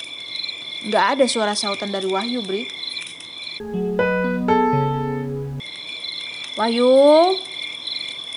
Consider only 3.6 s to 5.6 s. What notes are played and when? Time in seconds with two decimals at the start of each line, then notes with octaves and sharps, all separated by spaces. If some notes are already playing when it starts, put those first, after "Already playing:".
Already playing: A3 G#4
3.74 F#3
3.99 B4 D#5
4.24 B3
4.48 G#4 A4
4.73 C#3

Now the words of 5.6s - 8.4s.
Wahyu.